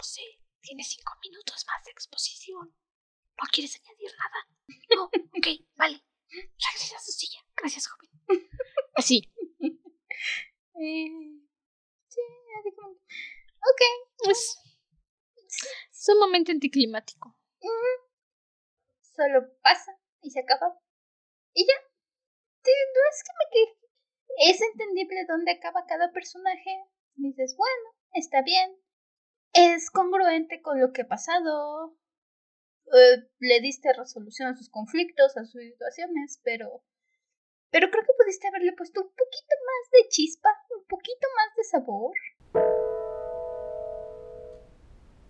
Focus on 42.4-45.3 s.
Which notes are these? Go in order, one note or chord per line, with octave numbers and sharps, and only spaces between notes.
A4 B4 D#5 E5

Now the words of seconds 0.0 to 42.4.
sé. Tienes cinco minutos más de exposición. ¿No quieres añadir nada? No, ok, vale. Regresa a su. Gracias, joven. Así. eh, sí, ok, Es sumamente anticlimático. solo pasa y se acaba y ya. Sí, No es que me queje. Es entendible dónde acaba cada personaje. Dices, bueno, está bien. Es congruente con lo que ha pasado. Eh, le diste resolución a sus conflictos, a sus situaciones, pero. Pero creo que pudiste haberle puesto un poquito más de chispa, un poquito más de sabor.